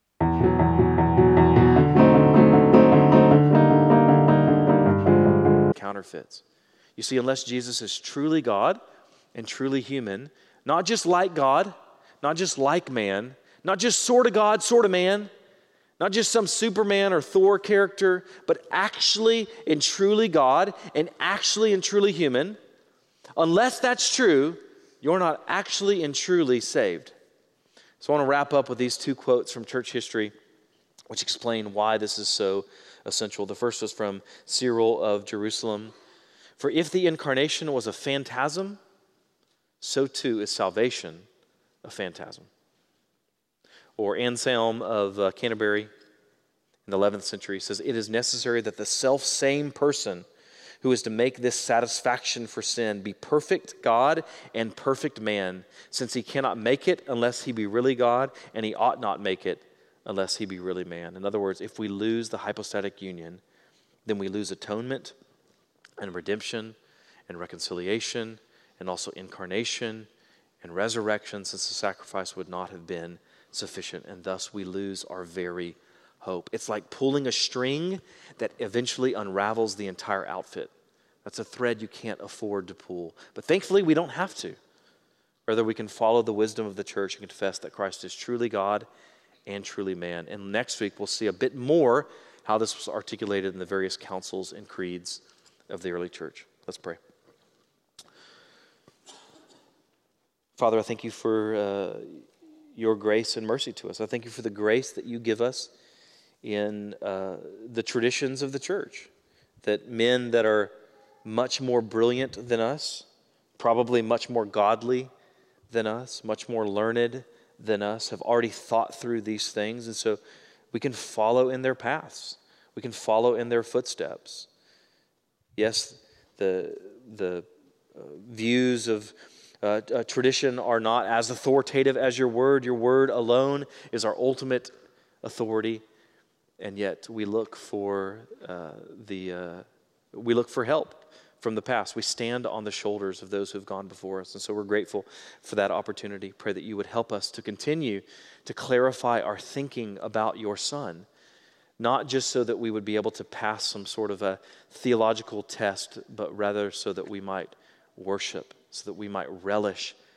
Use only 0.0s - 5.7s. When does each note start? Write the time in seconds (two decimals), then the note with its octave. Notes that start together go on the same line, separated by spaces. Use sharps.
0.20 E2
0.40 B2 F#3
0.59 E2
0.79 B2 F#3
0.98 E2
1.17 B2 F#3
1.37 E2
1.56 B2 F#3
1.76 D3
1.95 F#3 A3 C4 D#4
2.15 D3
2.34 F#3 A3 C4 D#4
2.53 D3
2.73 F#3 A3 C4 D#4
2.92 D3
3.12 F#3 A3 C4 D#4
3.31 D3
3.51 G3 A#3 D#4
3.70 D3
3.90 G3 A#3 D#4
4.08 D3
4.28 G3 A#3 D#4
4.48 D3
4.67 G3 A#3 D#4
4.86 G2
5.06 D3 F3 G#3
5.25 G2
5.45 D3 F3 G#3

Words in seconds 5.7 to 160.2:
counterfeits. You see, unless Jesus is truly God and truly human, not just like God, not just like man, not just sort of God, sort of man, not just some Superman or Thor character, but actually and truly God and actually and truly human, unless that's true, you're not actually and truly saved. So I want to wrap up with these two quotes from church history, which explain why this is so essential. The first was from Cyril of Jerusalem. For if the incarnation was a phantasm, so too is salvation a phantasm. Or Anselm of uh, Canterbury in the 11th century says, It is necessary that the self same person who is to make this satisfaction for sin be perfect God and perfect man, since he cannot make it unless he be really God, and he ought not make it unless he be really man. In other words, if we lose the hypostatic union, then we lose atonement and redemption and reconciliation and also incarnation and resurrection, since the sacrifice would not have been sufficient, and thus we lose our very hope. It's like pulling a string that eventually unravels the entire outfit. That's a thread you can't afford to pull. But thankfully, we don't have to. Rather, we can follow the wisdom of the church and confess that Christ is truly God and truly man. And next week, we'll see a bit more how this was articulated in the various councils and creeds of the early church. Let's pray. Father, I thank you for uh, your grace and mercy to us. I thank you for the grace that you give us in uh, the traditions of the church. That men that are much more brilliant than us, probably much more godly than us, much more learned than us, have already thought through these things. And so we can follow in their paths, we can follow in their footsteps. Yes, the, the uh, views of uh, uh, tradition are not as authoritative as your word. Your word alone is our ultimate authority, and yet we look for uh, the uh, we look for help from the past. We stand on the shoulders of those who have gone before us, and so we're grateful for that opportunity. Pray that you would help us to continue to clarify our thinking about your Son not just so that we would be able to pass some sort of a theological test, but rather so that we might worship, so that we might relish